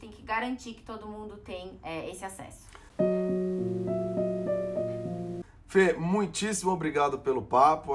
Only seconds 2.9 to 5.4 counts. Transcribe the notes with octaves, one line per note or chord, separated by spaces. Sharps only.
F#3 D#5
F#3
A#2
F#3 E5
F#3 D#5
F#3 D5
A#2 D#5
F3